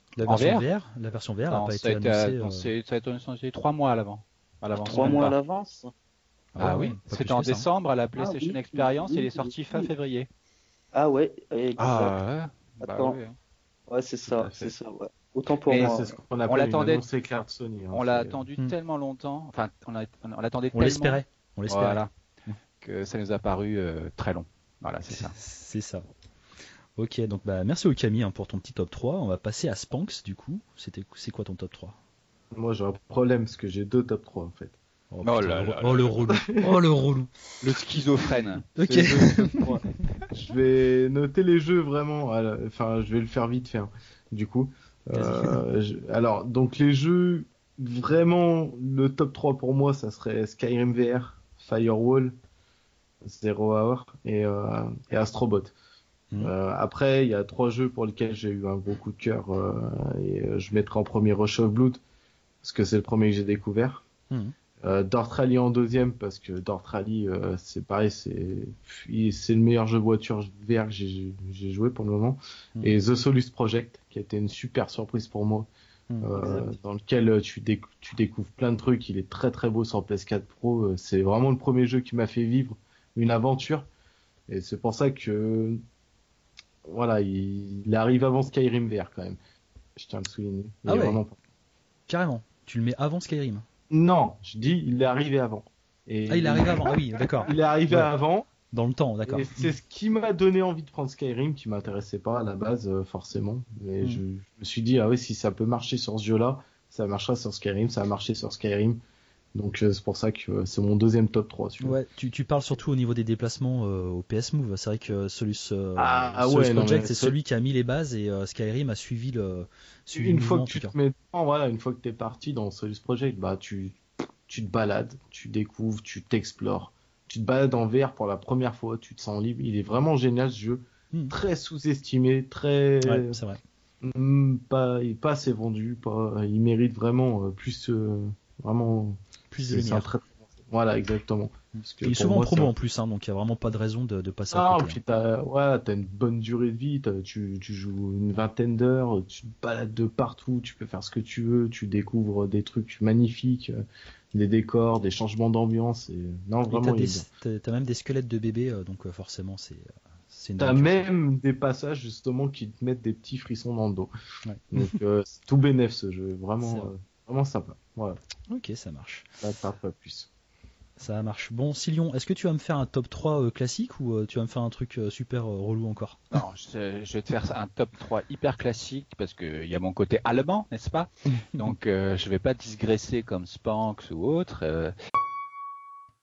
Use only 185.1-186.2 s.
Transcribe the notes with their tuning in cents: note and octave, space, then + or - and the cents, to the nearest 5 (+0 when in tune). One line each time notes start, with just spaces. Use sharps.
C#6 +15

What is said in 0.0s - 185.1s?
La version VR, La version VR n'a pas été annoncée. Ça a été annoncé trois mois à l'avant. À l'avance. Trois mois à l'avance? Ah, oui, c'était en hein. décembre à la ah PlayStation Experience, et il est sorti fin février. Ah ouais, exact. Ah ouais. Bah Attends. Hein. ouais c'est ça, c'est ça, ouais. Autant pour moi. C'est ce qu'on on l'attendait. Sony. Hein, on l'a attendu hmm. tellement longtemps. Enfin, on, a, on l'attendait tellement. On l'espérait. On l'espérait. Voilà. Que ça nous a paru euh, très long. Voilà, c'est ça. C'est ça. Ok, donc bah merci Okami hein, pour ton petit top 3. On va passer à Spanx du coup. C'était c'est quoi ton top 3 Moi j'ai un problème parce que j'ai deux top 3 en fait. Oh, oh, là, oh le relou. Oh le relou. Le schizophrène. Ok. je vais noter les jeux vraiment. Enfin, je vais le faire vite faire. Du coup, euh, alors, donc les jeux, vraiment, le top 3 pour moi, ça serait Skyrim VR, Firewall, Zero Hour et, euh, et Astrobot. Mhm. Euh, après, il y a trois jeux pour lesquels j'ai eu un gros coup de cœur euh, et euh, je mettrai en premier Rush of Blood parce que c'est le premier que j'ai découvert. Mmh. Euh, Rally en deuxième parce que Dart Rally euh, c'est pareil c'est c'est le meilleur jeu de voiture VR que j'ai joué pour le moment. Hmm. et The Solus Project qui a été une super surprise pour moi hmm. euh, dans lequel tu, tu découvres plein de trucs. Il est très très beau sur PS4 Pro. Euh, c'est vraiment le premier jeu qui m'a fait vivre une aventure. Et c'est pour ça que voilà il, il, arrive avant Skyrim VR quand même. Je tiens à le souligner. Ah ouais. carrément. Tu le mets avant Skyrim non, je dis il est arrivé avant. Et ah, il est arrivé avant. Ah oui, d'accord. Il est arrivé avant. Dans le temps, d'accord. C'est ce qui m'a donné envie de prendre Skyrim, qui m'intéressait pas à la base euh, forcément. Mais hmm. je, me suis dit ah oui, si ça peut marcher sur ce jeu-là, ça marchera sur Skyrim, ça a marché sur Skyrim. Donc euh, c'est pour ça que euh, c'est mon deuxième top 3. Ouais, tu, tu parles surtout au niveau des déplacements au PS Move. C'est vrai que Solus, ah, ah ouais, Project, c'est celui qui a mis les bases et Skyrim a suivi le. Suivi une fois que tu te mets, voilà, une fois que t'es parti dans Solus Project, bah tu tu te balades, tu découvres, tu t'explores. Tu te balades en VR pour la première fois, tu te sens libre. Il est vraiment génial ce jeu. Hmm. Très sous-estimé, très. Ouais, c'est vrai. Hmm, pas, pas assez vendu, pas, il mérite vraiment euh, plus, euh, vraiment. Plus de lumière. Très... Voilà, exactement. Parce que il est souvent en promo en plus, hein, donc il y a vraiment pas de raison de, de passer à côté. Ah, t'as, ouais, t'as une bonne durée de vie, tu, tu joues une vingtaine d'heures, tu te balades de partout, tu peux faire ce que tu veux, tu découvres des trucs magnifiques des décors, des changements d'ambiance. Et... Non, vraiment. T'as, même des squelettes de bébés, euh, donc euh, forcément c'est. Euh, T'as même des passages justement qui te mettent des petits frissons dans le dos. Ouais. Donc c'est tout bénef ce jeu, vraiment, vraiment sympa. Voilà. Ok, ça marche. Pas plus. Ça marche. Bon, Silion, est-ce que tu vas me faire un top 3 euh, classique ou euh, tu vas me faire un truc euh, super relou encore? Non, je, vais te faire un top 3 hyper classique parce qu'il y a mon côté allemand, n'est-ce pas? Donc je vais pas digresser comme Spanx ou autre.